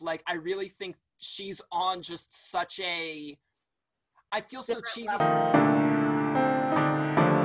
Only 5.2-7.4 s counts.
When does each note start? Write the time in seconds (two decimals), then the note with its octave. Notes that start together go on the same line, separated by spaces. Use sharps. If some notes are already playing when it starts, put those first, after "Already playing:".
Already playing: D#3 F3 A3 D#4 F4
5.54 C2 A#2 D3 A3 D4
6.35 C4
6.72 D#4
6.76 D3 D4
7.17 D#2 D3 F3 A3 D4